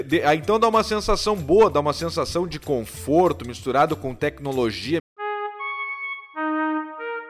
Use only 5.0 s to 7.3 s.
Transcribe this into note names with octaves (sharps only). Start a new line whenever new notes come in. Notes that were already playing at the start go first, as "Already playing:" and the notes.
G#4
C#6
D#4
A#4